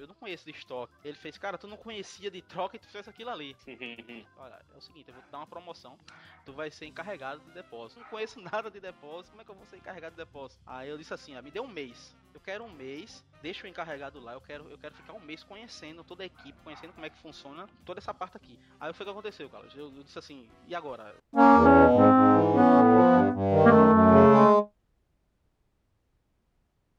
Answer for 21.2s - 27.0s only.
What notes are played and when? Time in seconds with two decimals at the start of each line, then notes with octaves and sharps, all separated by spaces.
21.35 A#3 C#4
21.55 E2
21.65 C#4
21.75 B2
21.94 G#2 C4
22.14 G#2
22.34 E3
22.53 B3 C#4
22.73 A2
22.93 F3
23.13 G2
23.33 G2
23.52 D#3
23.66 A#3
23.71 F#2 A3
23.91 F#2
24.11 C#3
24.31 G#3